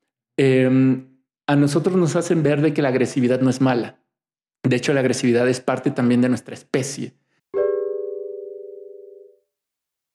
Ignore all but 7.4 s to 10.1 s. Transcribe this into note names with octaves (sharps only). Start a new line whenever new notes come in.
G4 G#4 B4 D5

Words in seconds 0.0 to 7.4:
Em, a nosotros nos hacen ver de que la agresividad no es mala. De hecho, la agresividad es parte también de nuestra especie.